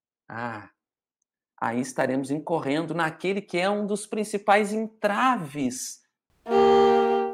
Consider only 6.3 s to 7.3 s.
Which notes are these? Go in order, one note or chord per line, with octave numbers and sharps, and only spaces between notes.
A#3 G4